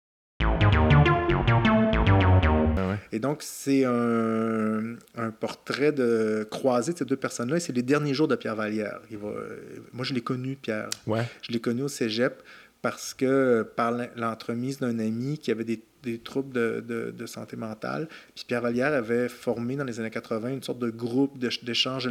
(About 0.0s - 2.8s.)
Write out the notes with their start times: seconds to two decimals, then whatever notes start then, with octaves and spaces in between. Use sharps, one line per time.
0.40 A1
0.61 G#2
0.72 D#2
0.90 D3
1.06 F4
1.29 F#1
1.47 A#2
1.65 A3
1.93 A1
2.06 G2
2.20 F#2
2.43 D#2